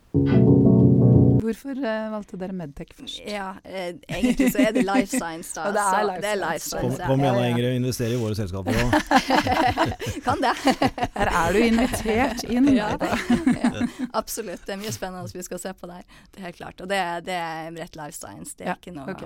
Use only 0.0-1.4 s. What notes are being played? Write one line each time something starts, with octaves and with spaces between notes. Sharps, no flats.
C#2
B2 F#3 A3
C#2
B2 F#3 A3
C#2
B2 F#3 A3
C#2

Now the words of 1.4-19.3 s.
Hvorfor uh, valgte dere Medtech først? Ja, eh, Egentlig så er det Life Science, da. Og det er life, det er life science. Kom, kom igjen, da, Ingrid, investere i våre selskaper òg. kan det. Her er du invitert inn. ja, absolutt. Det er mye spennende vi skal se på der. Det er helt klart. Og det, det er rett Life Science. Det er ikke noe okay.